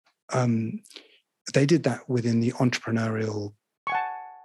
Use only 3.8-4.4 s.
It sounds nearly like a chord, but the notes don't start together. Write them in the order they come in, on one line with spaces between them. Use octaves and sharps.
C#6 G#5 F#5 A5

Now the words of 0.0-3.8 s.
um, they did that within the entrepreneurial